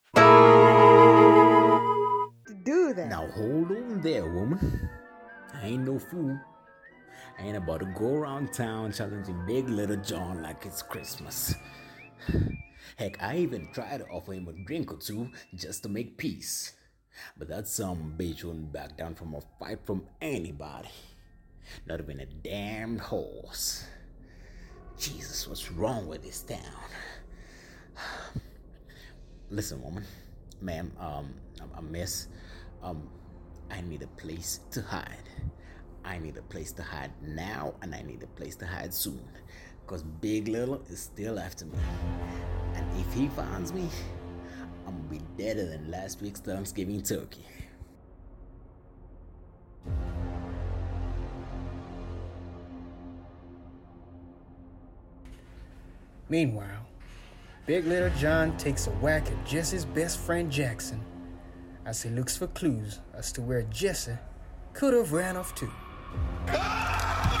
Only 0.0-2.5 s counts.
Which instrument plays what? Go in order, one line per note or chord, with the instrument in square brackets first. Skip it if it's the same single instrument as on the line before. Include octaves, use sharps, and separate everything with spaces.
[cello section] A#2 A#4 [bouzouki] A3 A#3 E4 [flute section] G#4 B5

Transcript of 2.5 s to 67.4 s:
to do that? Now, hold on there, woman. I ain't no fool. I ain't about to go around town challenging Big Little John like it's Christmas. Heck, I even tried to offer him a drink or two just to make peace. But that some bitch wouldn't back down from a fight from anybody. Not even a damned horse. Jesus, what's wrong with this town? Listen, woman, ma'am, um, I miss, um, I need a place to hide. I need a place to hide now, and I need a place to hide soon. Because Big Little is still after me. And if he finds me, I'm gonna be deader than last week's Thanksgiving turkey. Meanwhile, Big Little John takes a whack at Jesse's best friend Jackson as he looks for clues as to where Jesse could have ran off to.